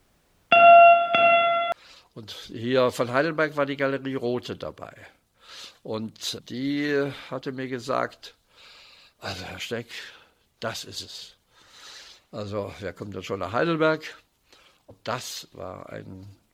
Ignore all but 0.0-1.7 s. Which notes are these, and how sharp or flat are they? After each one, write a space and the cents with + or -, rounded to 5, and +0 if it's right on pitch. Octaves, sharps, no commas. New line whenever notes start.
F5 -30
F5 -40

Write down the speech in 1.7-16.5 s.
Und hier von Heidelberg war die Galerie Rote dabei. Und die hatte mir gesagt, also Herr Steck, das ist es. Also wer kommt denn schon nach Heidelberg? Das war ein